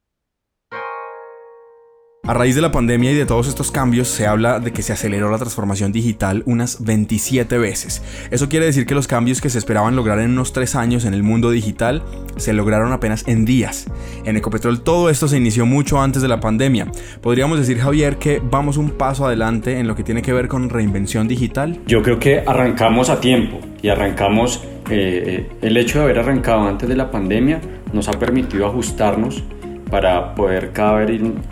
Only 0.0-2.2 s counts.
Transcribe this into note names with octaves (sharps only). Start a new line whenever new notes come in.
A#4 C5 C#5 D#5 G5 G#5